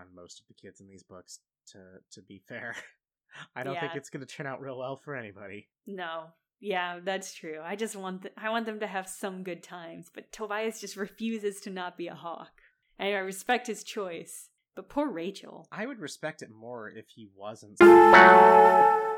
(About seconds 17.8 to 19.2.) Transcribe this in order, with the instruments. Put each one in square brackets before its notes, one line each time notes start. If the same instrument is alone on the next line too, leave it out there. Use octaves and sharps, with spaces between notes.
[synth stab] G#3 F4 [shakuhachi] A4 [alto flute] G#5
[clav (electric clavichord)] F#3 A3 F#5